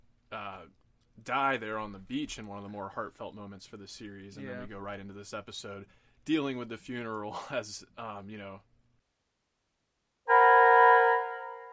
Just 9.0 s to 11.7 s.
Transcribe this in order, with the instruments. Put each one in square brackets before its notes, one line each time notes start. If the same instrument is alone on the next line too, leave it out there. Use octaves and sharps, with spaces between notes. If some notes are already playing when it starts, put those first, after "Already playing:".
[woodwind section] A#4 C5 F#5 G#5 A#5 B5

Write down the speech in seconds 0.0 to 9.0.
uh, die there on the beach in one of the more heartfelt moments for the series, and then we go right into this episode dealing with the funeral as um, you know,